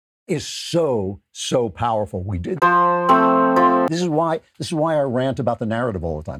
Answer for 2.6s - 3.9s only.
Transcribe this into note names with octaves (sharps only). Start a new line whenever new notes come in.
F3 C5
A3 C4
F3